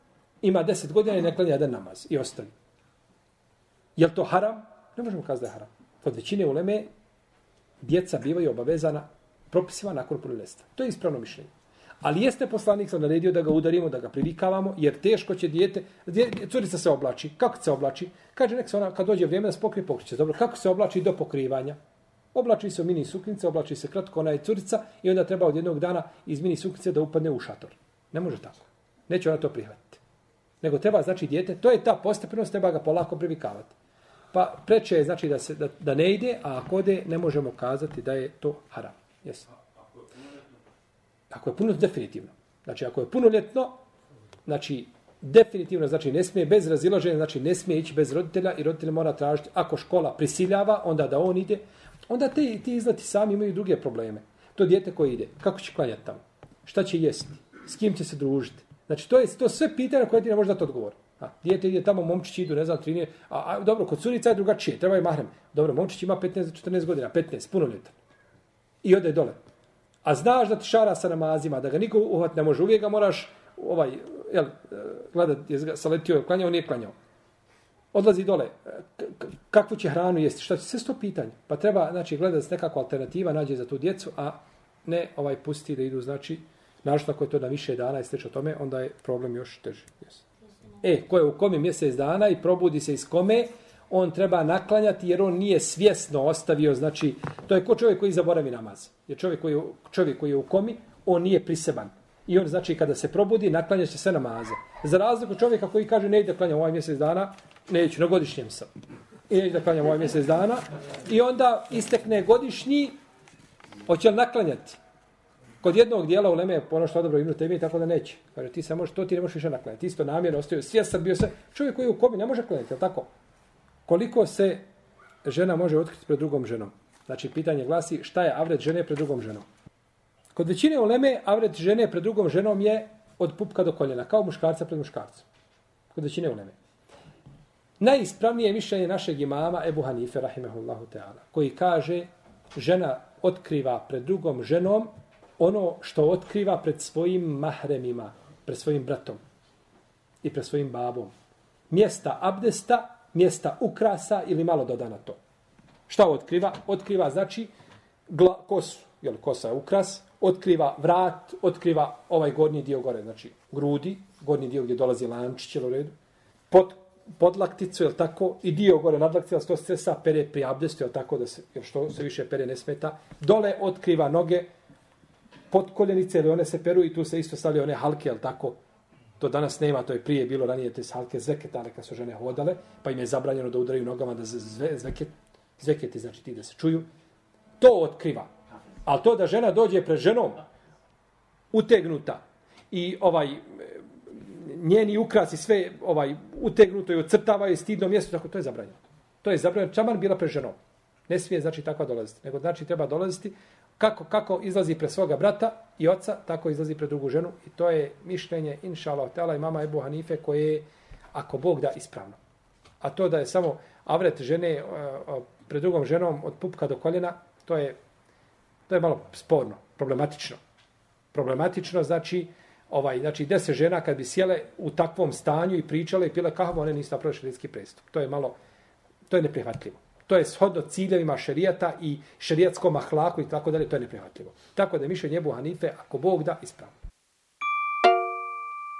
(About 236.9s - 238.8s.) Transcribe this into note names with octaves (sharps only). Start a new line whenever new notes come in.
D6 D7
F#4 A#4 F5